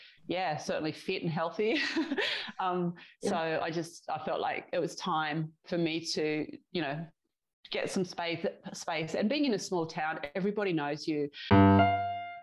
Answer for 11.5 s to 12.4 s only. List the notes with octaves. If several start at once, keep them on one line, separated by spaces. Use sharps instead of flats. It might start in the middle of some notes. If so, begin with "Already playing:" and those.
G2
F5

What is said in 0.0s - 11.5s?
yeah, certainly fit and healthy. Um, yeah. So I just I felt like it was time for me to you know get some space space. And being in a small town everybody knows you, you